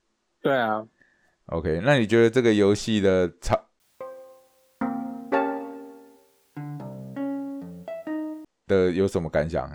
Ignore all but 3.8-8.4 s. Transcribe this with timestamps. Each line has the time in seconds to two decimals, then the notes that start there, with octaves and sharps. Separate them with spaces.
4.01 C5
4.81 A#3 C4
5.32 C#4 G4 A#4 C#5 F5 A5
6.57 D3
6.80 C2
7.16 C#4
7.62 F2
7.88 E5
8.07 D#4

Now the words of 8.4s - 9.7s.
的有什么感想？